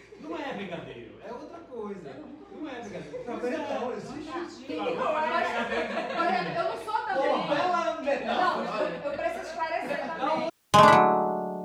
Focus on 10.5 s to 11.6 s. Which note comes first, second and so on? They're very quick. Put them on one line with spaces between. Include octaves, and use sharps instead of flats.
G#3 A3 D4 E4 F#3